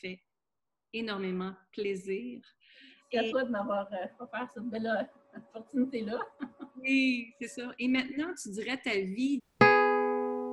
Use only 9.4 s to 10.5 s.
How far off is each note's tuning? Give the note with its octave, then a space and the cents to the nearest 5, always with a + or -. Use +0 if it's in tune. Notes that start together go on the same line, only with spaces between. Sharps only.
B3 +25 G#4 +0